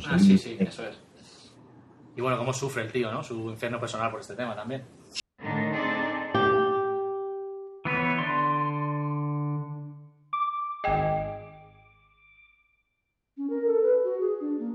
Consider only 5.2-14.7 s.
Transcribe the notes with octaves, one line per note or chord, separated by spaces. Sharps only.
A2 D3 D#3 D4 D#4
C4 D4 D#4 G#4 A4 D5
G4
E3 B3 B4 C#5
D3 D5 C6
D6
G#1 G#4 D#5 G5
C#4
A#4
A4
B4
F#4
G#4
D4
A#3